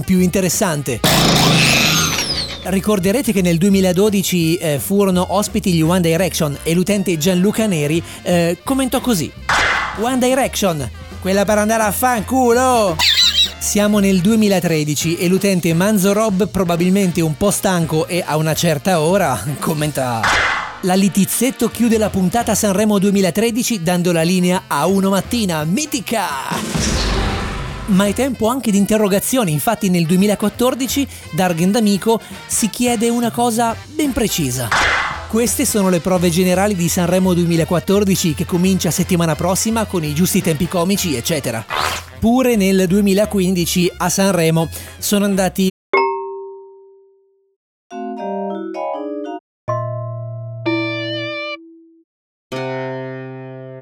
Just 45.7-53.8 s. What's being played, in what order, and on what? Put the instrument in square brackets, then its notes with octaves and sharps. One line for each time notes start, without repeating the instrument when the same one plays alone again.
[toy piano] G4 A#5
[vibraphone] A3 C4 F#4 F5
G3 G4 D5 D#5 F5 A#5
E4 F#4
C#5 D#5 F5 G5 G#5 B5
D4 D#4 G#4 D5
D#4 F#4 F5 A#5
[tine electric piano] A#2 E5 [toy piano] D#5 C6
[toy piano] E4 [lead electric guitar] D5
[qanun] C3 F#5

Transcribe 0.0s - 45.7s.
più interessante. Ricorderete che nel 2012 eh, furono ospiti gli One Direction e l'utente Gianluca Neri eh, commentò così: One Direction, quella per andare a fanculo! Siamo nel 2013 e l'utente Manzo Rob, probabilmente un po' stanco e a una certa ora, commenta. La Litizzetto chiude la puntata Sanremo 2013 dando la linea a uno mattina, mitica! Ma è tempo anche di interrogazioni, infatti nel 2014 Dargen D'Amico si chiede una cosa ben precisa. Queste sono le prove generali di Sanremo 2014 che comincia settimana prossima con i giusti tempi comici, eccetera. Pure nel 2015 a Sanremo sono andati